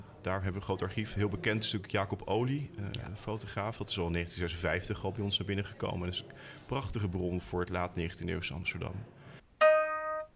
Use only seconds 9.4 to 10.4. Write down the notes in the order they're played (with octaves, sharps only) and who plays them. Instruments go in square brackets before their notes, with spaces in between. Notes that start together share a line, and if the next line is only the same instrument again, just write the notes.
[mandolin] D#4 D#6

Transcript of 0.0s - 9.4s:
daar hebben we een groot archief. Heel bekend is natuurlijk Jacob Olie, uh, ja. fotograaf. Dat is al in 1956 al bij ons naar binnen gekomen. Dat is een prachtige bron voor het laat 19e eeuwse Amsterdam.